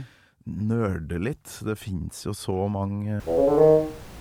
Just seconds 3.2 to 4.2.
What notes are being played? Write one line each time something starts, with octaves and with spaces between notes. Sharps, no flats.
E2
C#3
D3
D#3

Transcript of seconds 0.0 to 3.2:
Nerde litt. Det fins jo så mange